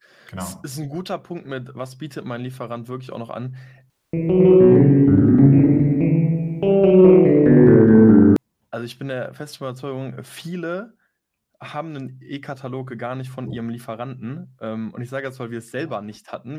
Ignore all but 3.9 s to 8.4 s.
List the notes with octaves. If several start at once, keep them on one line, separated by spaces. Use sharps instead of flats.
E3
F#3
E3
F#3
B2
D3
C#3
G2
A2
B2
C#3
E3
D3
D3
E3
G3
F#3
E3
D3
B2
A2
A2
G2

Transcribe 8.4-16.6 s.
Also ich bin der festen Überzeugung, viele haben einen E-Katalog gar nicht von ihrem Lieferanten. Ähm, und ich sage jetzt, weil wir es selber nicht hatten.